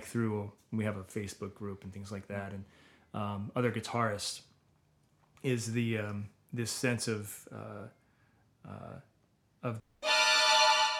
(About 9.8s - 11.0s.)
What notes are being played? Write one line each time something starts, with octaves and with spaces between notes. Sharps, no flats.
D#5 A5 B5 D6 F6 F#6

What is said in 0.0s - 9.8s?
through we have a Facebook group and things like that, and um, other guitarists, is the um, this sense of uh, uh, of